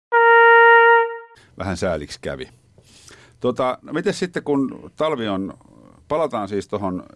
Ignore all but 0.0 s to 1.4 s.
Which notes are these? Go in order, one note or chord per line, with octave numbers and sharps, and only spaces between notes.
A#4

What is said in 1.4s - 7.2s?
vähän sääliksi kävi. Tota, no miten sitten kun talvi on, palataan siis tuohon